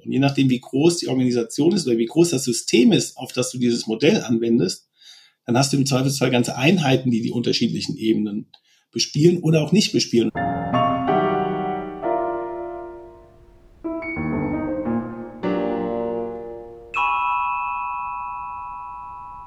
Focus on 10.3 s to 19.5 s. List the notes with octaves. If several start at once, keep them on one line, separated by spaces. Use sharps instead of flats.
E1 F#2 F5 A6
C3 D#5 F5 C#6 A6 F7
D#3 F#3 G3 G4 E5 F#5
F4 A#4 D5 E5
E4
C#7
D#2
G1
D#4
C5
A#2
A#2 F#3 D4 G4
G#5 B5 C#6 E6 D#7 E7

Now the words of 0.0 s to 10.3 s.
Und je nachdem, wie groß die Organisation ist oder wie groß das System ist, auf das du dieses Modell anwendest, dann hast du im Zweifelsfall ganze Einheiten, die die unterschiedlichen Ebenen bespielen oder auch nicht bespielen.